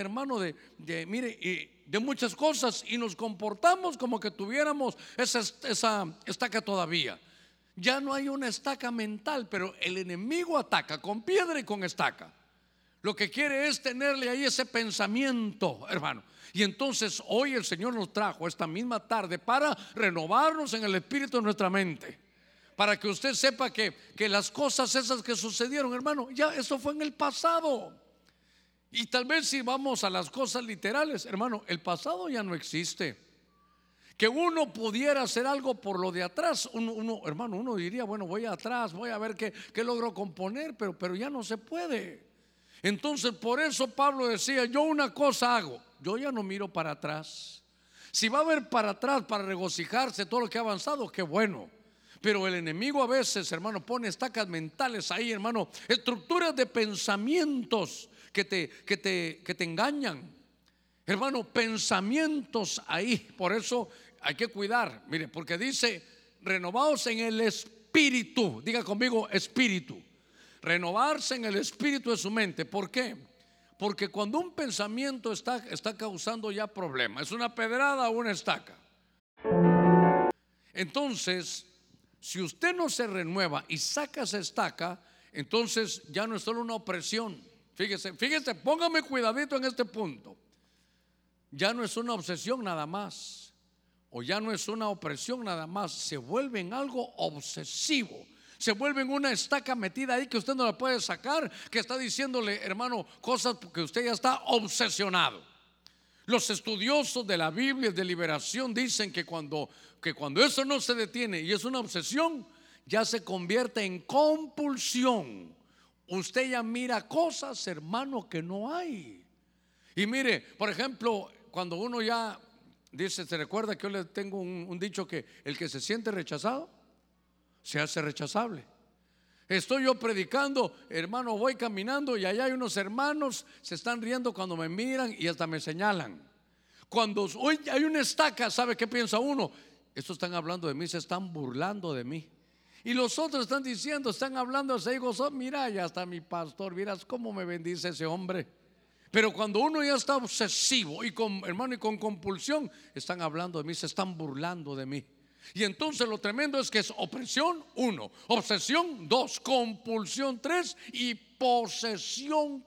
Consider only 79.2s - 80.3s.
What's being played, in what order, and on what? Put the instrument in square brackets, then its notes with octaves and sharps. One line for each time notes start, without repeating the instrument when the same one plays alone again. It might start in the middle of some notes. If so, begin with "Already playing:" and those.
[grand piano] A3 C#4
[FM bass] F3
[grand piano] B3 D4
[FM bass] F3
[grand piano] D4 F#4
C#4 F4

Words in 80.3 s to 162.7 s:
Entonces, si usted no se renueva y saca esa estaca, entonces ya no es solo una opresión. Fíjese, fíjese, póngame cuidadito en este punto. Ya no es una obsesión nada más, o ya no es una opresión nada más, se vuelve en algo obsesivo. Se vuelve en una estaca metida ahí que usted no la puede sacar, que está diciéndole, hermano, cosas que usted ya está obsesionado. Los estudiosos de la Biblia de liberación dicen que cuando, que cuando eso no se detiene y es una obsesión, ya se convierte en compulsión. Usted ya mira cosas, hermano, que no hay. Y mire, por ejemplo, cuando uno ya dice, ¿se recuerda que yo le tengo un dicho que el que se siente rechazado se hace rechazable? Estoy yo predicando, hermano, voy caminando y allá hay unos hermanos, se están riendo cuando me miran y hasta me señalan. Cuando hay una estaca, ¿sabe qué piensa uno? Estos están hablando de mí, se están burlando de mí. Y los otros están diciendo, están hablando, se digo, mira, ya está mi pastor, miras cómo me bendice ese hombre. Pero cuando uno ya está obsesivo y con, hermano, y con compulsión, están hablando de mí, se están burlando de mí. Y entonces lo tremendo es que es opresión, uno, obsesión, dos, compulsión, tres y posesión,